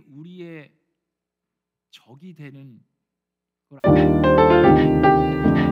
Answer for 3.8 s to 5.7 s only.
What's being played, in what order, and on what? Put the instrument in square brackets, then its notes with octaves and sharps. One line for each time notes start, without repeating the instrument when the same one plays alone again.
[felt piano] D#2 D#3 G3 D4 F4 [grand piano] D5
[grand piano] C5
A4
F4
[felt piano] D2 C3 D#3 [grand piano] G4
[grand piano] G4
[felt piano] F2 D3 A3